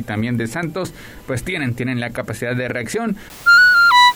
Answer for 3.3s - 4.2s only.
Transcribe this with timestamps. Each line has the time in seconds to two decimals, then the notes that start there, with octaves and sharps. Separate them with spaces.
3.47 F6
3.58 F#6
3.74 F6
3.91 B5